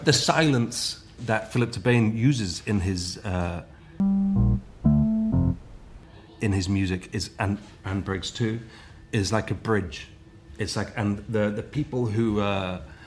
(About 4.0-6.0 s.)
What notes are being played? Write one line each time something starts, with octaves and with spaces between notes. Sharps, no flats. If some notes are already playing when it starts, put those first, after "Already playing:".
Already playing: G3
A#1 A#2
D2 D3 A3
G1 F2 C3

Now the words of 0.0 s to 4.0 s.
the silence that Philip Tabane uses in his uh,